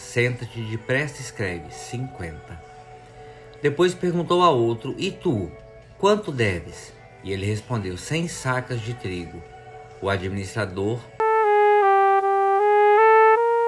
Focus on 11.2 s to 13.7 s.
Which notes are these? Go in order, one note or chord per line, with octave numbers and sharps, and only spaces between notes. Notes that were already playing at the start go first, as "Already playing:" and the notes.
Already playing: A4
G#4
G4
G4
G#4
A4
A#4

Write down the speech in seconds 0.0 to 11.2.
senta-te depressa e escreve: cinquenta. Depois perguntou a outro: E tu, quanto deves? E ele respondeu: Cem sacas de trigo. O administrador